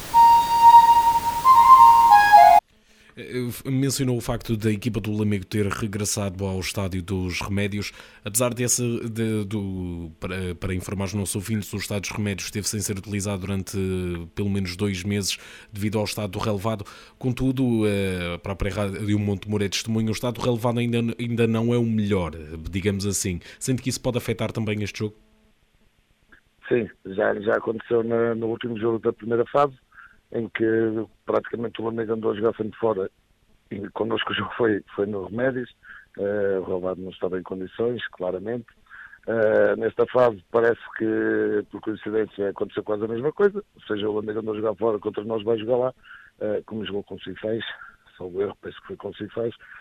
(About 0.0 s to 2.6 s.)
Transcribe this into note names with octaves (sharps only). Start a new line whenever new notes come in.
A#5
C6
A#5
C6
A#5
G#5
F5
F#5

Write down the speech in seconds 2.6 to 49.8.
Eh, mencionou o facto da equipa do Lamego ter regressado ao estádio dos Remédios, apesar desse, de, do, para, para informar os nossos ouvintes, o estádio dos Remédios esteve sem ser utilizado durante pelo menos dois meses devido ao estado do relevado. Contudo, eh, a própria Rádio Monte Moura é testemunho, o estado do relevado ainda, ainda não é o melhor, digamos assim. Sente que isso pode afetar também este jogo? Sim, já, já aconteceu na, no último jogo da primeira fase em que praticamente o Lamego andou a jogar frente fora e connosco o jogo foi, foi no Remédios, uh, o Relvado não estava em condições, claramente. Uh, nesta fase parece que, por coincidência, aconteceu quase a mesma coisa, ou seja, o Lamego andou a jogar fora, contra nós vai jogar lá, uh, como jogou com o Cifés, só o erro, penso que foi com o Cifés.